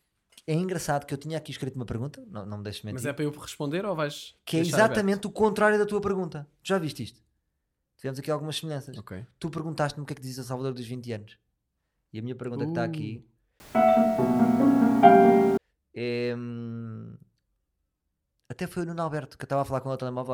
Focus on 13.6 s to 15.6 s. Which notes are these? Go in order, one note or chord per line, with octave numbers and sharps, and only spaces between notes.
A#3 E5 F#5
A#3
B2
A#3
C#4
A#3
G3 F5 G5
A#3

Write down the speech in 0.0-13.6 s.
É engraçado que eu tinha aqui escrito uma pergunta, não, não me deixes mentir, Mas é para eu responder ou vais. que é exatamente o contrário da tua pergunta. Tu já viste isto? Tivemos aqui algumas semelhanças. aberto? Ok. Tu perguntaste-me o que é que dizes a Salvador dos 20 anos. E a minha pergunta que está aqui